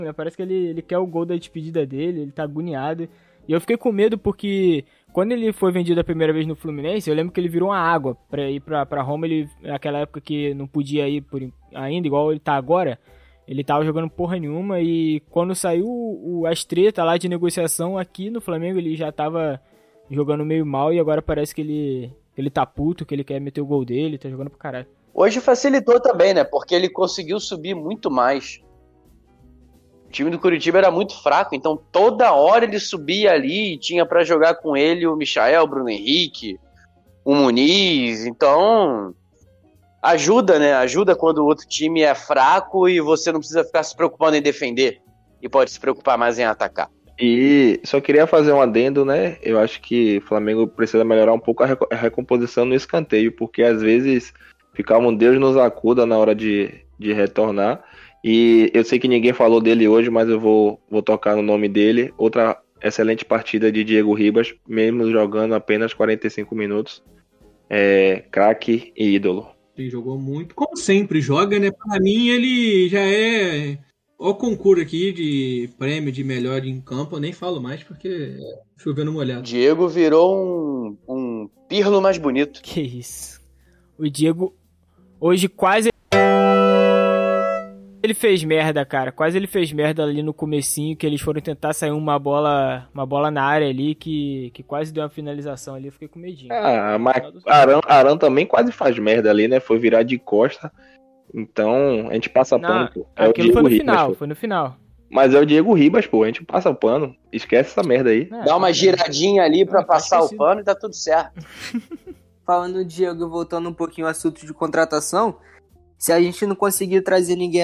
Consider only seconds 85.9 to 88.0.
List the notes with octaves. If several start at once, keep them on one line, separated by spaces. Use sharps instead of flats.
G3 B4 E5 G5
C#5